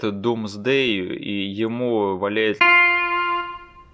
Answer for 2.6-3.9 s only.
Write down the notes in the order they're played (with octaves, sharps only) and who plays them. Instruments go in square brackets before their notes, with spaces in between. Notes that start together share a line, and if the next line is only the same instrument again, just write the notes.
[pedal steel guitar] F4